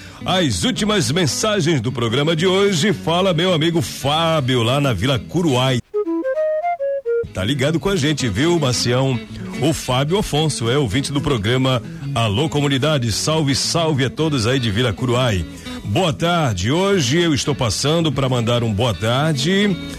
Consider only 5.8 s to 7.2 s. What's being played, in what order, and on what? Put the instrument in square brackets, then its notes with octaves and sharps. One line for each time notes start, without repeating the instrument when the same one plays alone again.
[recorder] G#4
E4
C5
D#5
F5
C#5
A#4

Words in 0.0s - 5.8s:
As últimas mensagens do programa de hoje fala meu amigo Fábio lá na Vila Curuai,